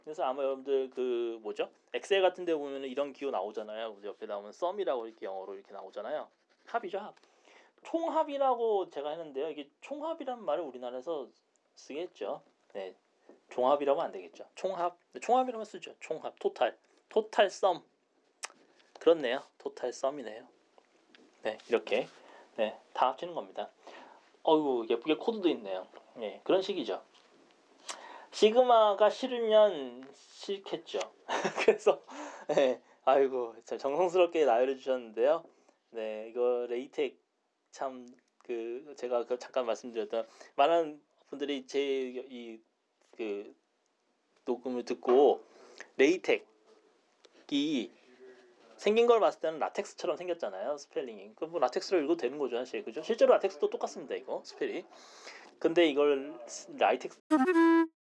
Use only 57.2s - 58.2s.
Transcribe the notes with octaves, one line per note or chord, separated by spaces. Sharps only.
D#4
C4
F#4
E4